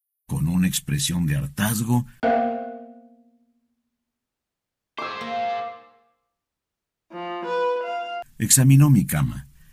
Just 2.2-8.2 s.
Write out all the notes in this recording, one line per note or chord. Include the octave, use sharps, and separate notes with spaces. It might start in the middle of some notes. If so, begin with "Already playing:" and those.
A#3 B3 A#4 C5 E5 F5
G#4 C5 D6 E6
A#3
F3
B4
F5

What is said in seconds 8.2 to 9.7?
examinó mi cama.